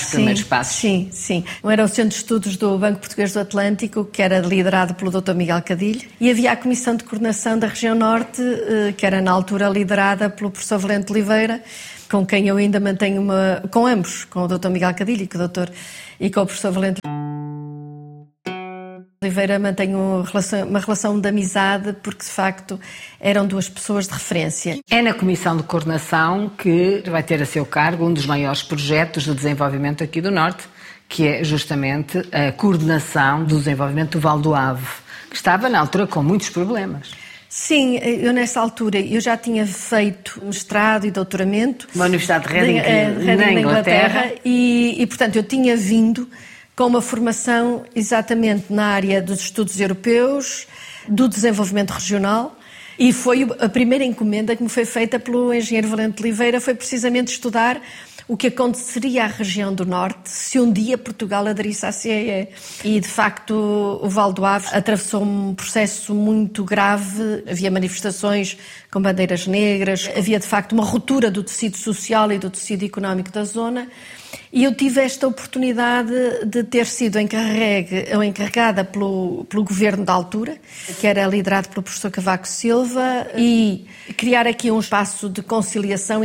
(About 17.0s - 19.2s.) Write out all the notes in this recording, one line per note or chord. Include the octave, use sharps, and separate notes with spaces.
D3
F#3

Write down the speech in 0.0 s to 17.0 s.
os sim, primeiros passos. Sim, sim. Era o Centro de Estudos do Banco Português do Atlântico, que era liderado pelo Dr. Miguel Cadilho, e havia a Comissão de Coordenação da Região Norte, eh, que era, na altura, liderada pelo professor Valente Oliveira, com quem eu ainda mantenho uma. com ambos, com o Dr. Miguel Cadilho e com o Dr e com o professor Valente